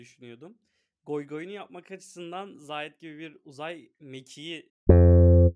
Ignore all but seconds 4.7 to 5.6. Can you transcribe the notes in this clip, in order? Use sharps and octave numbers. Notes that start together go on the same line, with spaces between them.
F2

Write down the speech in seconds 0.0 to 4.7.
düşünüyordum. Goy goyunu yapmak açısından Zayet gibi bir uzay mekiği